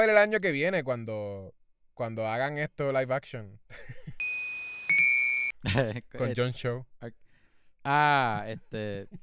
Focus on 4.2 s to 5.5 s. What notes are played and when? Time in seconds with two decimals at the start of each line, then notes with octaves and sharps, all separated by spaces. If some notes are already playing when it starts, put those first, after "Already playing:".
Already playing: D#7
4.90 C#7
4.98 D7